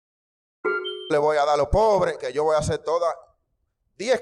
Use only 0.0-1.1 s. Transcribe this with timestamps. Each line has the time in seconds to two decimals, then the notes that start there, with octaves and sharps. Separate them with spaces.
0.65 F#4 G#4 F6
0.85 G7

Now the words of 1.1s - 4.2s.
le voy a dar a los pobres, que yo voy a hacer todas diez